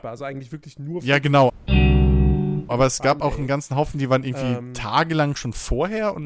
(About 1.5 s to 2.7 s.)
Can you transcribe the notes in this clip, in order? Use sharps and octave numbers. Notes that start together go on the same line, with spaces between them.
C2 D3 F#3 G3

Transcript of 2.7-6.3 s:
Aber es gab auch einen ganzen Haufen, die waren irgendwie ähm, tagelang schon vorher und